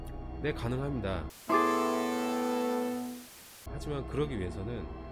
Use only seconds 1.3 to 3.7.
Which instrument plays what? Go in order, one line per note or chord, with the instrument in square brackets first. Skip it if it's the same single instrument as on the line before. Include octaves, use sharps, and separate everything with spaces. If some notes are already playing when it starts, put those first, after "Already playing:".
[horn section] A2 A4 [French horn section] B3 [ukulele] E4 G#4 [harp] C6 D6 A6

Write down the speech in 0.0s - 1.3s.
네, 가능합니다.